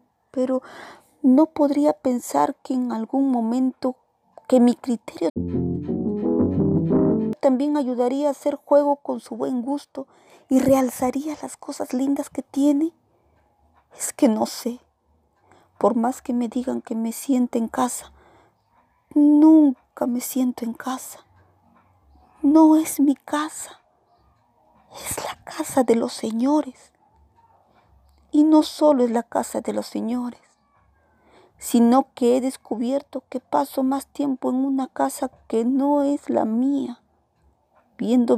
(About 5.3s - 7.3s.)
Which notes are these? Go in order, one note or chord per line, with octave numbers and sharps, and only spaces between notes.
F2
C3 F3
D3
F#3 A#3 D#4 F#4
G#3
B3 E4 G#4
F#2
D#3 G3
E3
G3 C4 D#4 G4
A3